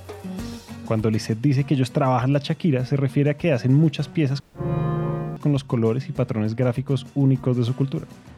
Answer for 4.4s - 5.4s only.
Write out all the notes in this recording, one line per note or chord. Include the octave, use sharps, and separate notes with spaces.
F1 D#2 C#3 F3